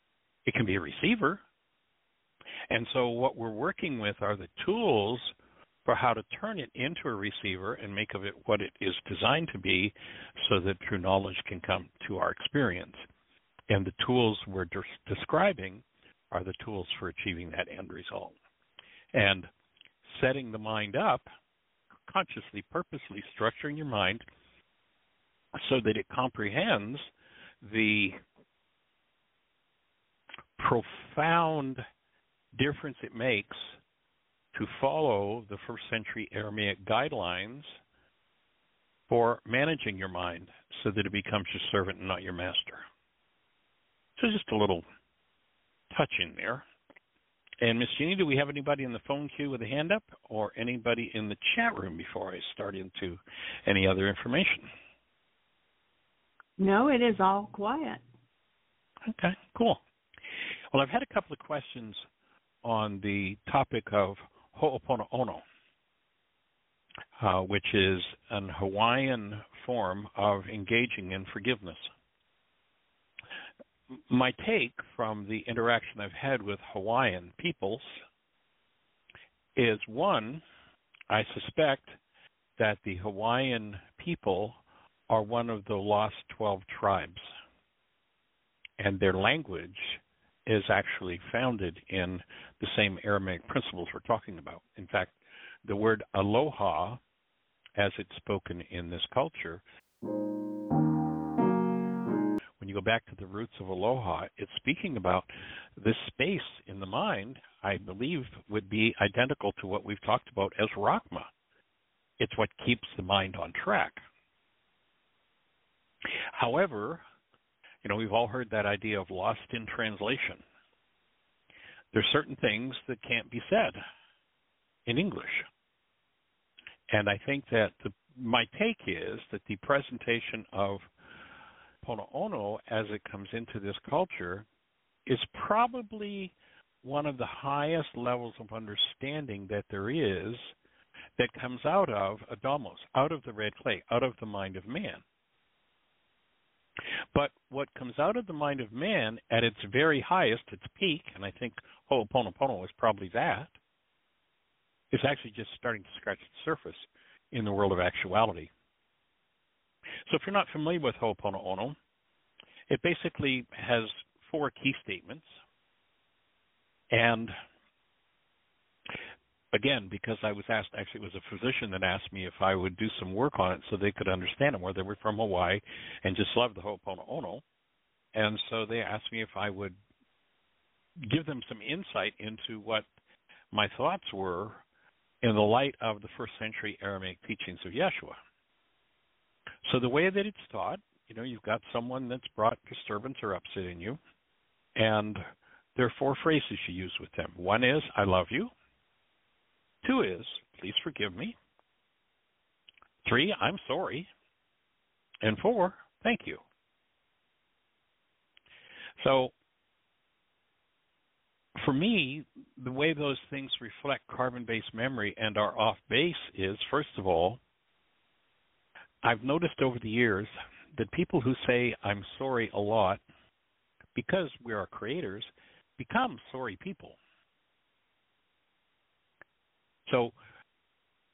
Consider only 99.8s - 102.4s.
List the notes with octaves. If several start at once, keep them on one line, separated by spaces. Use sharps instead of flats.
A#2 G#3 D#4 G#4 C5
D#2 D#3 A#3 C#4
C#3 F#3 A#3
A#2 G#3 D#4 G#4